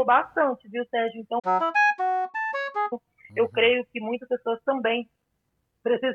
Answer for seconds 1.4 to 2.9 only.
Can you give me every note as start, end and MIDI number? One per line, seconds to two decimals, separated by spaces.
1.45 1.58 54
1.60 1.69 64
1.75 1.90 80
1.99 2.25 66
2.35 2.51 81
2.54 2.67 73
2.75 2.86 68